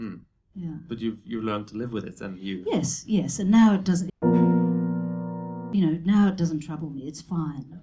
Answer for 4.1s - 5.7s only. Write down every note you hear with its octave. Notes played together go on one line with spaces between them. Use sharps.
A#2 F3 B3 F4 A#4